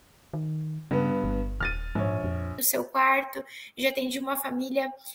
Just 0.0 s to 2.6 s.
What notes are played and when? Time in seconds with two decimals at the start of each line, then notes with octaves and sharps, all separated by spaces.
0.33 D#3
0.91 G2 C#3 B3
1.24 G1
1.60 D#1 F6 A6 D#7
1.95 A#1 G#2 C#5
2.24 F2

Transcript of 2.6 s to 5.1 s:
o seu quarto. Já tem de uma família